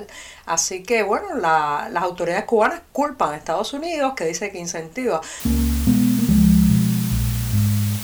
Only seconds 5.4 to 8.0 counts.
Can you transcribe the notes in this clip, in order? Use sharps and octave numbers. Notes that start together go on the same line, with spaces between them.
C#2 A#3 C#4
B2 G#3 B3
A#3
C#2 F3 G#3
B2
A#1
G#2